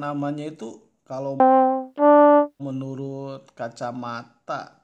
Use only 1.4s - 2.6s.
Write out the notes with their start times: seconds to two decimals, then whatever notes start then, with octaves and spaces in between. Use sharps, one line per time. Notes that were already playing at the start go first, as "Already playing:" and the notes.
Already playing: C4
2.00 D4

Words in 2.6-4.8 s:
menurut kacamata